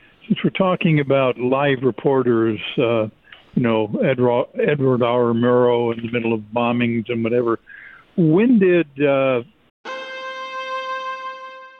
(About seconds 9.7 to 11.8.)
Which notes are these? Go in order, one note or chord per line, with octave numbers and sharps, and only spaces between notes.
C5